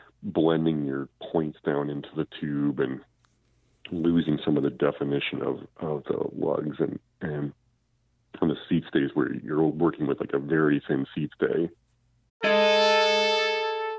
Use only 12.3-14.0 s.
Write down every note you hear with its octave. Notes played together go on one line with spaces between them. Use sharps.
G#4 A4 D#5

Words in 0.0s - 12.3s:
blending your points down into the tube and losing some of the definition of of the lugs and and on the seat stays where you're working with like a very thin seat stay